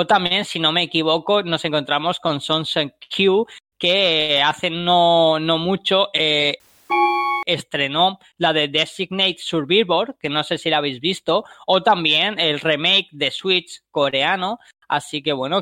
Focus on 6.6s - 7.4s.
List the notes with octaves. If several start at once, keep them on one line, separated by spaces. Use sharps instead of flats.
F4 G#5 C#6 D7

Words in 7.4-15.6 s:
estrenó la de Designate Survivor, que no sé si la habéis visto, o también el remake de Switch coreano. Así que bueno,